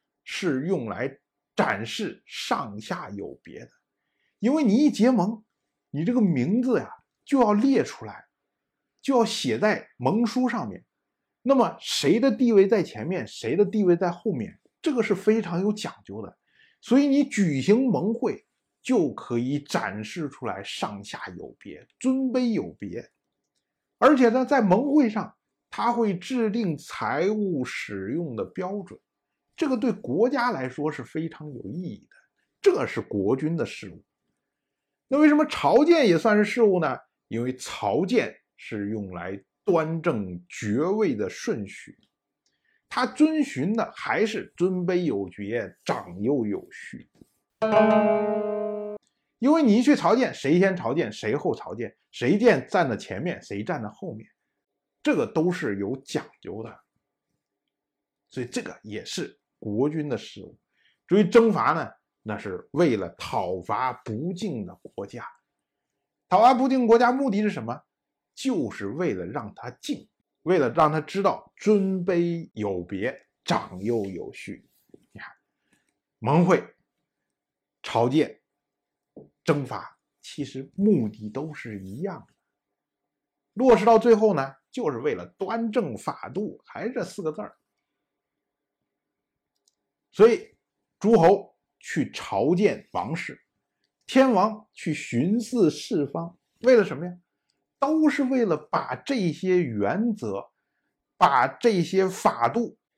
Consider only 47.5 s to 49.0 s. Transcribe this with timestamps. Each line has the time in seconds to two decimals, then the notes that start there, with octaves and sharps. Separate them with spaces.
47.62 A3
47.72 G#3 A3
47.90 G#3